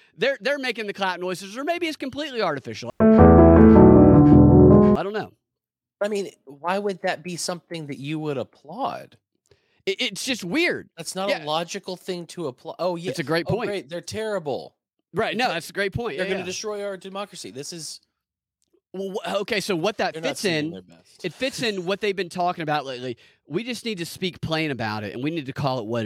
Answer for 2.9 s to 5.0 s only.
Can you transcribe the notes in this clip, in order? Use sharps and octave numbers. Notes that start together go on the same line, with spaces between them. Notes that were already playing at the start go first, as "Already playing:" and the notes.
A3
E2
E4
A3
B1
D4
D3
E1
F#3
G#3